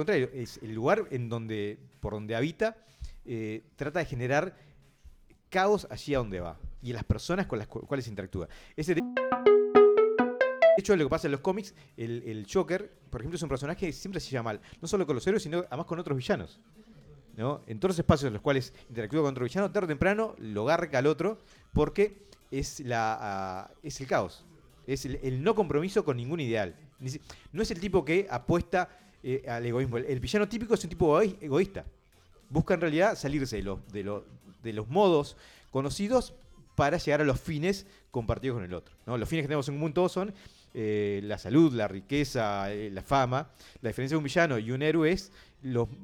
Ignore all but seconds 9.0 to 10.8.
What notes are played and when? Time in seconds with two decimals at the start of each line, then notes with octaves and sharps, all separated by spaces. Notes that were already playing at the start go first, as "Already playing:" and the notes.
Already playing: B3
9.17 C5
9.32 B3
9.46 G#4
9.75 B3 G#4
9.97 A4
10.19 B3 B4
10.41 C5
10.62 E5